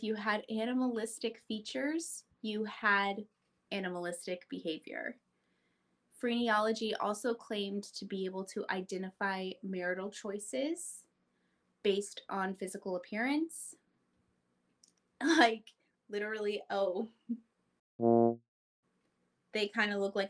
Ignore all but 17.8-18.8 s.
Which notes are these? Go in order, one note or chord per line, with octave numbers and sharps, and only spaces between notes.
A#2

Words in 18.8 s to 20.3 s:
they kind of look like